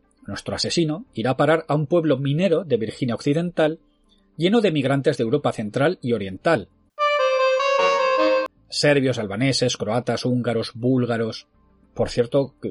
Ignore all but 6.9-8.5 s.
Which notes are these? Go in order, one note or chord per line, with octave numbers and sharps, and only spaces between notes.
D5
C5
C5
C#5
A#4 C#5
C5
D#4 C5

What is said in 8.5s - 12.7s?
serbios, albaneses, croatas, húngaros, búlgaros. Por cierto,